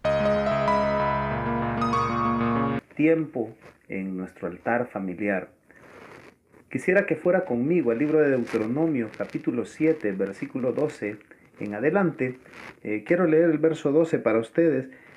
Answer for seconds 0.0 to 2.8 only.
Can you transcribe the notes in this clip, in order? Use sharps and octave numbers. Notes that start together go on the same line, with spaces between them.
C#2 D#5
G#3
D#5
C#2
C#2 E5
C#2 B5
C#2
C#2
C#2
A#2
A#3
A#2
A#3 D#6
A#2 C#6
A#2
A#3
A#2
C#3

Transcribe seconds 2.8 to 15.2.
tiempo en nuestro altar familiar. Quisiera que fuera conmigo el libro de Deuteronomio capítulo 7 versículo 12 en adelante. Eh, quiero leer el verso 12 para ustedes.